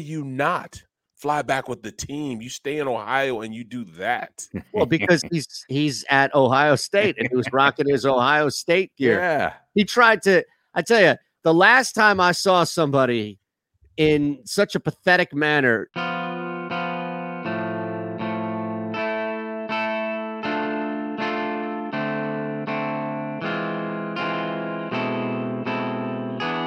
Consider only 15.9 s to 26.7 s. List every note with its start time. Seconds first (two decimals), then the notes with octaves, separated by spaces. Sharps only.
15.96 F3 B3 F4
16.71 F3 B3 F4
17.45 A2 F3 A3
18.19 A2 F3 A3
18.94 A3 E4 A4
19.69 A3 E4 A4
20.43 A3 D4 F4 A4
21.18 A3 D4 F4 A4
21.93 D3 A3 C4
22.67 D3 A3 C4
23.41 E3 G#3 C4 F4
24.16 E3 G#3 C4 F4
24.91 B2 G#3 C4 E4 A4
25.66 B2 G#3 C4 E4 A4
26.40 E3 B3 D4 G#4